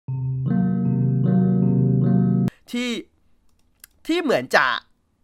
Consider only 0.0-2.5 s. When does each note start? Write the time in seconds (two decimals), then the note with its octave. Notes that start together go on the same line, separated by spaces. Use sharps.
0.08 C3
0.46 D#3 F#3 A#3
0.85 C3
1.24 D#3 F#3 A#3
1.63 C3
2.02 D#3 F#3 A#3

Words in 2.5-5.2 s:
ที่ที่เหมือนจะ